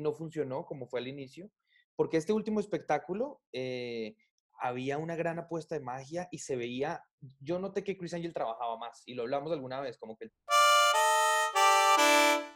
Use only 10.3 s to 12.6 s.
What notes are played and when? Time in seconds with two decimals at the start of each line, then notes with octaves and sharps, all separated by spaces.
10.51 D5 F5
10.94 A4 D#5
11.56 G4 A4 D5
11.97 D4 E4 A4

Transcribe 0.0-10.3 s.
no funcionó como fue al inicio, porque este último espectáculo eh, había una gran apuesta de magia y se veía, yo noté que Chris Angel trabajaba más y lo hablamos alguna vez, como que el